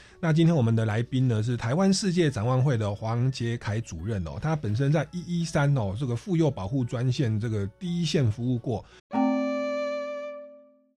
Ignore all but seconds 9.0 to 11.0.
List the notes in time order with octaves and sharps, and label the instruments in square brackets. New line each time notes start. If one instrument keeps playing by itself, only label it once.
[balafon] A3 C4 G5 [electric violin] D5